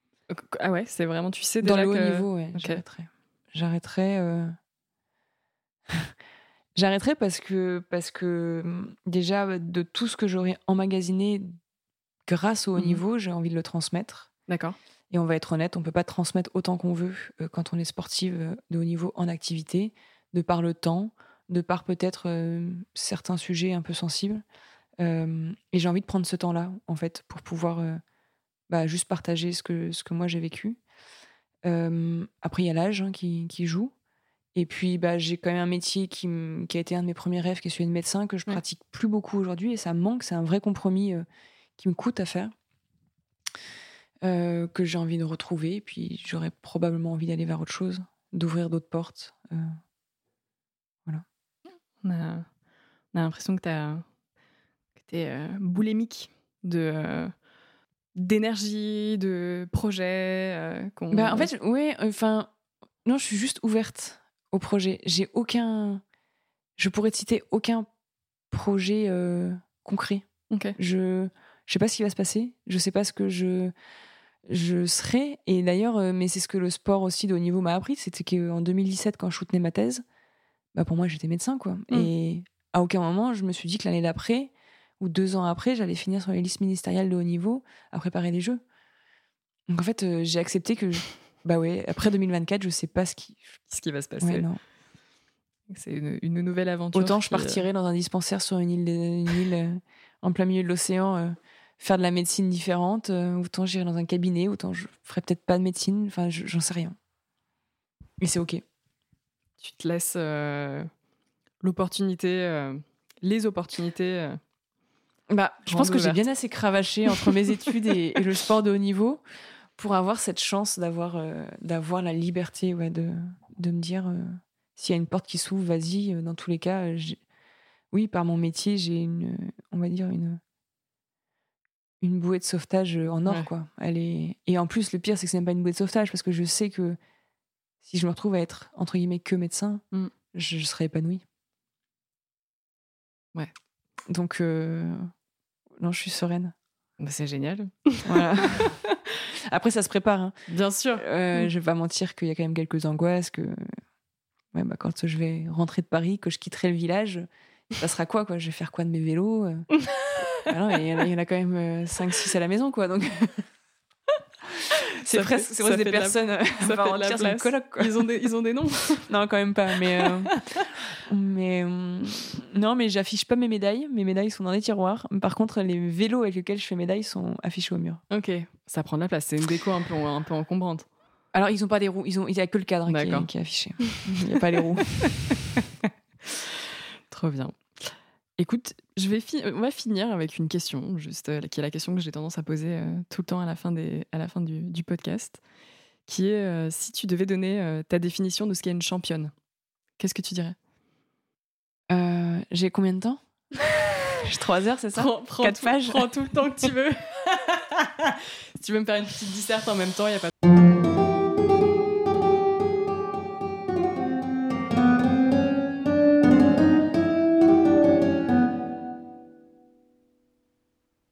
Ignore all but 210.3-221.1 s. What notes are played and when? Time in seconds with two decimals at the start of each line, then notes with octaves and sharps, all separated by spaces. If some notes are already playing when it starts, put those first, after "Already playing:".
210.43 F3
210.57 A#3
210.84 E4
210.97 G4
211.37 G#4
211.49 G4
211.61 G#4
212.06 G4
212.14 G#4
212.22 G4
212.60 G#4
212.87 G4
213.14 G4
213.41 G4
213.68 F#4
213.76 F4
213.83 F#4
213.96 C4
214.22 C4
214.50 A#3
214.71 A#3
214.77 B3
214.99 B3
215.03 C4
215.32 C#4
215.86 D4
216.23 B3
216.31 C4
216.40 C#4
216.57 D#4
216.94 E4
217.41 F#4
217.48 G4
217.65 D4
217.84 C#4
218.02 C#4
218.28 B3